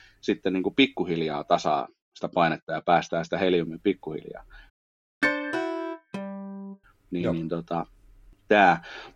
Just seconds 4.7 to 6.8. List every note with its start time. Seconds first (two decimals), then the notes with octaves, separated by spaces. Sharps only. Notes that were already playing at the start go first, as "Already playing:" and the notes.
5.23 D4 C5 G6 A6 C#7
5.53 E4 F#4
6.14 G3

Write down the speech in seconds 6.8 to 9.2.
niin, niin tota, tämä,